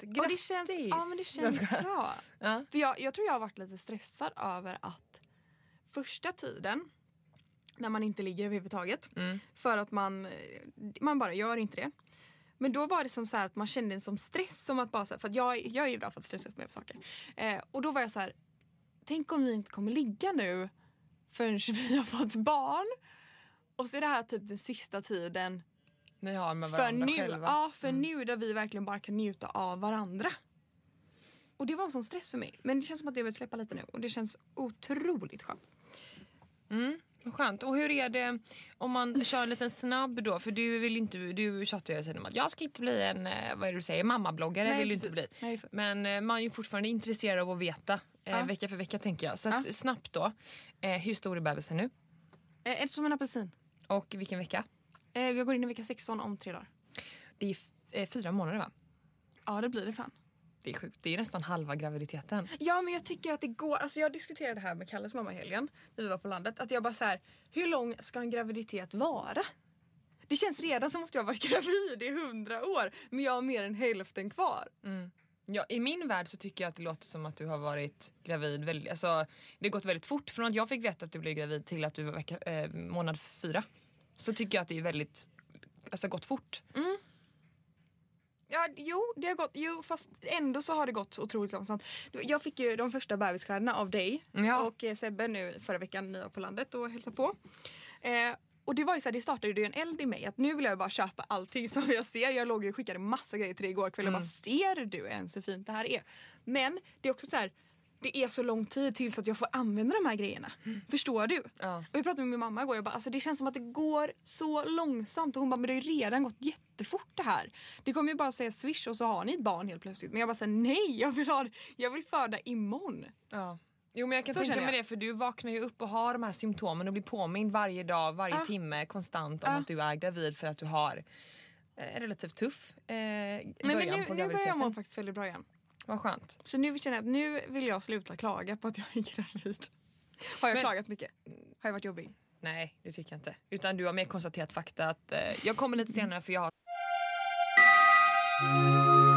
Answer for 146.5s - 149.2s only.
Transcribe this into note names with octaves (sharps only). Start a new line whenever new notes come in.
F5 G5
D#6 B6
C#3 F4